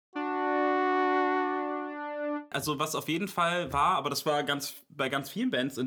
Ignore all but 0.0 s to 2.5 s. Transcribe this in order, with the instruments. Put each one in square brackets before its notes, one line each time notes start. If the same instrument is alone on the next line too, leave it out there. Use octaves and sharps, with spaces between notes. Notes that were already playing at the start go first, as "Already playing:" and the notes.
[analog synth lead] D4 [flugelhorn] F#4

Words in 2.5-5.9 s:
Also was auf jeden Fall war, aber das war ganz bei ganz vielen Bands in